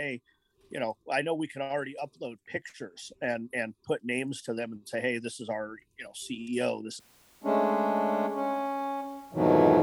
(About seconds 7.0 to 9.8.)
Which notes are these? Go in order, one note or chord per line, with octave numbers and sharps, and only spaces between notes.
G#3 A3 C#4 D4
C#4
F2 G#2 B2 D#3 E3 F#3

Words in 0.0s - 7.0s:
"Hey, you know, I know we can already upload pictures and and put names to them and say, "Hey, this is our you know CEO, this